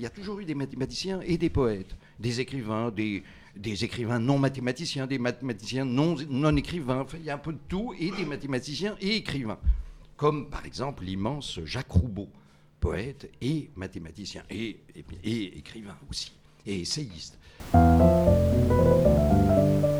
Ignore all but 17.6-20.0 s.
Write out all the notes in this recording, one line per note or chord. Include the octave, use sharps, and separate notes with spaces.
E2 F5
F3 E5
F1 D5
B2
B4
E3 C5
B4
C5
D2 D5
E5
G2 F5
E5
D3 D5
D5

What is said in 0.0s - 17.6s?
a toujours eu des mathématiciens et des poètes, des écrivains, des, des écrivains non mathématiciens, des mathématiciens non, non écrivains, enfin, il y a un peu de tout, et des mathématiciens et écrivains. Comme par exemple l'immense Jacques Roubaud, poète et mathématicien, et, et- et écrivain aussi, et essayiste.